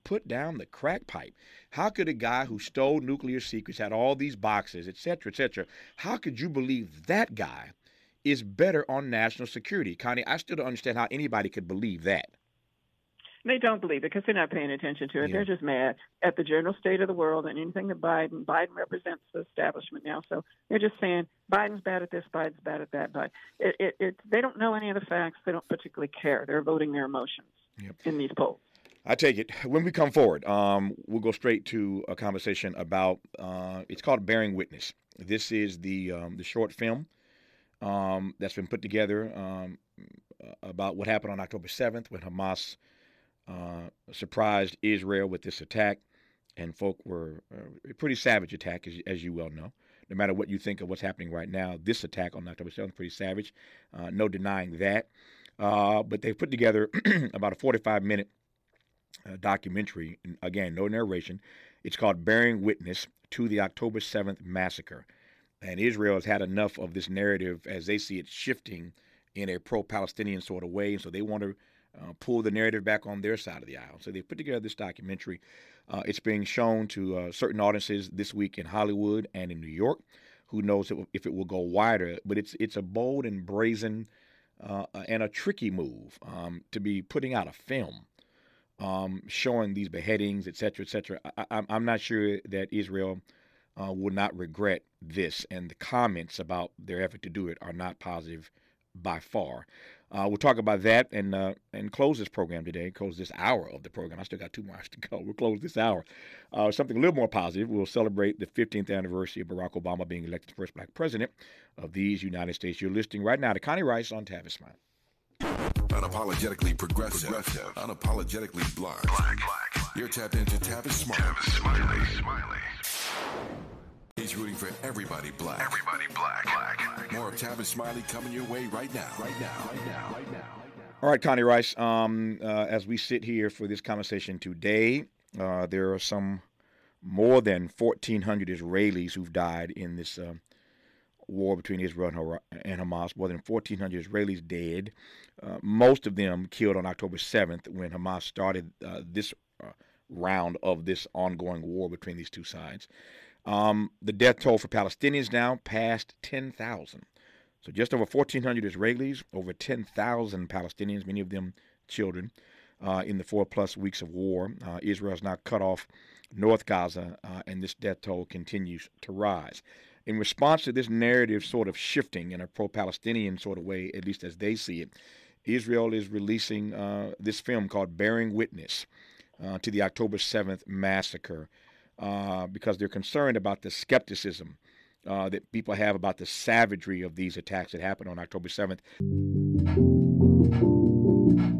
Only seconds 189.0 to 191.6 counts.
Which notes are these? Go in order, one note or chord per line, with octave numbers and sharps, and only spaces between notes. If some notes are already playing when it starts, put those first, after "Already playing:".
Already playing: G2 D3 G3
G2
D3 G3
F1
F2 C3 A#3 G4
F1
F2 C3 A#3 G4
A#2
G3 D4 F4
A#2
G3 D4 F4
A#1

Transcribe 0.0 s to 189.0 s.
Put down the crack pipe. How could a guy who stole nuclear secrets, had all these boxes, etc., cetera, et cetera, how could you believe that guy is better on national security? Connie, I still don't understand how anybody could believe that. They don't believe it because they're not paying attention to it. Yeah. They're just mad at the general state of the world and anything that Biden Biden represents the establishment now. So they're just saying Biden's bad at this, Biden's bad at that. But it, it, it they don't know any of the facts. They don't particularly care. They're voting their emotions yep. in these polls. I take it. When we come forward, um, we'll go straight to a conversation about. Uh, it's called "Bearing Witness." This is the um, the short film um, that's been put together um, about what happened on October seventh when Hamas uh, surprised Israel with this attack, and folk were uh, a pretty savage attack, as, as, you well know. No matter what you think of what's happening right now, this attack on October 7th pretty savage. Uh, no denying that. Uh, but they put together about a 45 minute uh, documentary. Again, no narration. It's called Bearing Witness to the October 7th Massacre. And Israel has had enough of this narrative as they see it shifting in a pro Palestinian sort of way. And so they want to uh, pull the narrative back on their side of the aisle. So they put together this documentary. Uh, it's being shown to uh, certain audiences this week in Hollywood and in New York. Who knows if it will go wider? But it's it's a bold and brazen uh, and a tricky move um, to be putting out a film um, showing these beheadings, et cetera, et cetera. I, am not sure that Israel uh, will not regret this, and the comments about their effort to do it are not positive by far. Uh, we'll talk about that and uh, and close this program today. Close this hour of the program. I still got two more hours to go. We'll close this hour. Uh, something a little more positive. We'll celebrate the 15th anniversary of Barack Obama being elected the first black president of these United States. You're listening right now to Connie Rice on Tavis Smiley. Unapologetically progressive, progressive. unapologetically black. black. black. You're tapped into Tavis Smiley. Tavis Smiley. Smiley. He's rooting for everybody black. Everybody black. black. More of Tavis Smiley coming your way right now. Right now. Right now. Right now. All right, Connie Rice. Um, uh, as we sit here for this conversation today, uh, there are some more than 1,400 Israelis who've died in this uh, war between Israel and Hamas. More than 1,400 Israelis dead. Uh, most of them killed on October 7th when Hamas started uh, this uh, round of this ongoing war between these two sides. Um, the death toll for Palestinians now passed 10,000. So just over 1,400 Israelis, over 10,000 Palestinians, many of them children, uh, in the four plus weeks of war. Uh, Israel has now cut off North Gaza, uh, and this death toll continues to rise. In response to this narrative sort of shifting in a pro Palestinian sort of way, at least as they see it, Israel is releasing uh, this film called Bearing Witness uh, to the October 7th massacre uh, because they're concerned about the skepticism uh, that people have about the savagery of these attacks that happened on October 7th.